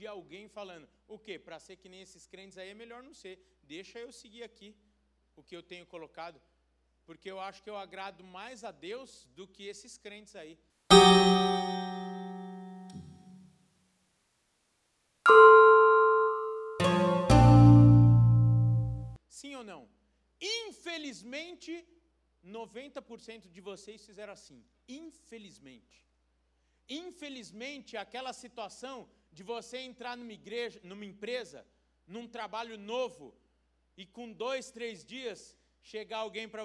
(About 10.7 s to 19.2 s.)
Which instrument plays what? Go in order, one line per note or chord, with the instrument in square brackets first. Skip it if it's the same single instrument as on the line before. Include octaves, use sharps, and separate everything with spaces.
[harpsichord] F#3 G4 D#6
[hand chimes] A4 C6 D6 E6 F6
[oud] F3 C#5
[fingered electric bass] A#1 [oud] C4 D4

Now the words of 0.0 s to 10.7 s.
alguém falando: o quê? Para ser que nem esses crentes aí é melhor não ser. Deixa eu seguir aqui o que eu tenho colocado, porque eu acho que eu agrado mais a Deus do que esses crentes aí.